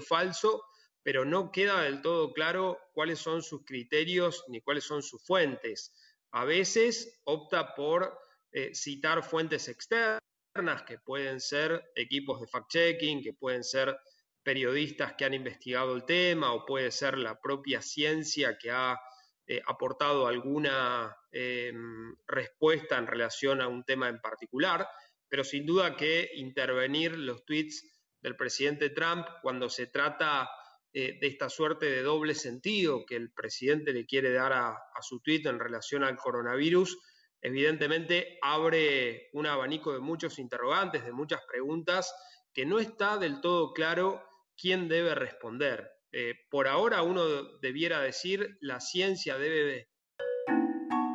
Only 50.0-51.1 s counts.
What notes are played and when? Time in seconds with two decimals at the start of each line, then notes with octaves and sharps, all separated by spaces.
50.19 B4 C#5
50.47 A#3 C4 C#4 D#4 E4 G5
50.90 B3 D#4 F#5 A5 C#6